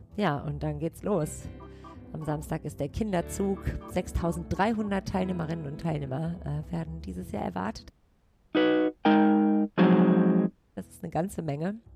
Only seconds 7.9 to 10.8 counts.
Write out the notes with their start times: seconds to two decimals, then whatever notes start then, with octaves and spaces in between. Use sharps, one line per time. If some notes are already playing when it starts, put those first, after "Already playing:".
8.55 D#4 F#4 B4
9.05 G#3 D#4 A#4 G5
9.78 F3 F#3 G#3 C4 D#4 F#4